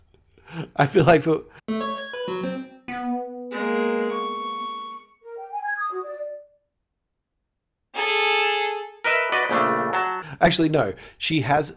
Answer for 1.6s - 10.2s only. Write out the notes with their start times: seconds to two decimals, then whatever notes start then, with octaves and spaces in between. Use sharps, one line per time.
1.68 A3
1.81 C#5
1.98 G#6
2.13 B4
2.28 F#3
2.44 C4
2.88 B3
3.51 G#3 A#3
4.10 C#6
5.22 A#4
5.38 G5
5.51 G#5
5.64 G#6
5.78 D#6
5.91 F#4
6.03 D5
7.95 G#4 A4
9.04 A#4 B4 D#5 E5
9.32 F#4 B4 D5 D#5
9.49 A#1 C#3 A3 D4
9.93 F#3 A5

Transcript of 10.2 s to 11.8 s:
actually no, she has.